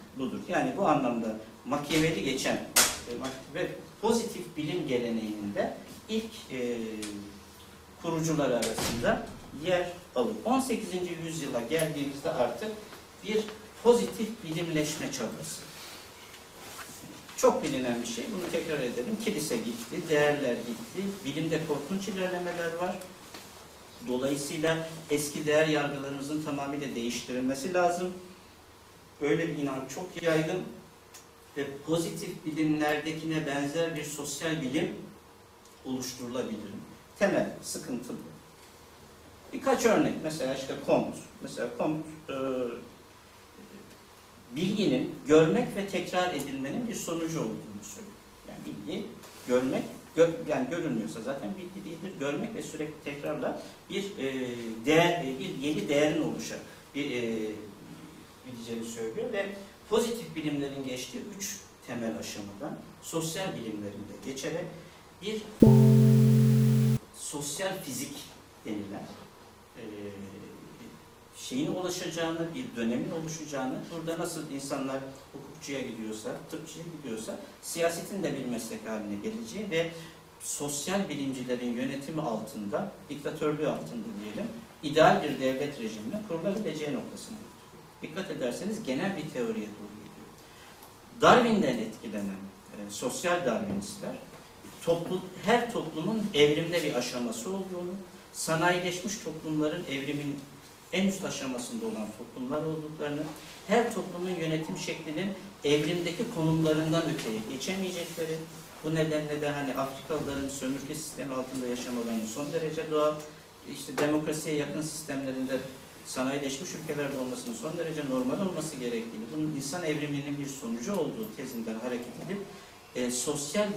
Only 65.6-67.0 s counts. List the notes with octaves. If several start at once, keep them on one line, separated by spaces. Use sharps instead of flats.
C3 A3